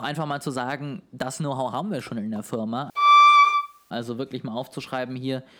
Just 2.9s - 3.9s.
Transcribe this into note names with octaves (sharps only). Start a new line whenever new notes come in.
D6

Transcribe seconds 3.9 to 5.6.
Also wirklich mal aufzuschreiben, hier